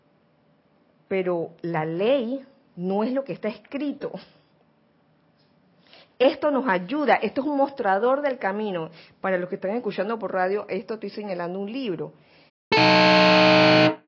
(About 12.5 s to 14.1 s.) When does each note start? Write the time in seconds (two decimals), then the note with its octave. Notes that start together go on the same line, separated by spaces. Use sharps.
12.72 D#4 A4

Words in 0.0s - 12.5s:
Pero la ley no es lo que está escrito. Esto nos ayuda, esto es un mostrador del camino. Para los que están escuchando por radio, esto estoy señalando un libro.